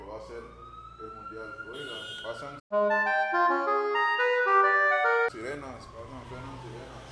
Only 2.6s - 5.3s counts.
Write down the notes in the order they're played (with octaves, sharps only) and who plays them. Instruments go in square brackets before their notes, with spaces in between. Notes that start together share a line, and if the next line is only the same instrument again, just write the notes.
[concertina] G#3
A5
G5
F4
C#4
G#4
A#5
B4
G4
D5
F#5
A#4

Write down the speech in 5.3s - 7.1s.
sirenas, pasan sirenas.